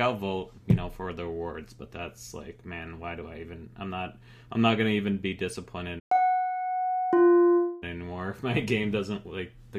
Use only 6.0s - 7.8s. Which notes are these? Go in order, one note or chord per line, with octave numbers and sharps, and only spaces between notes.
F#5
F4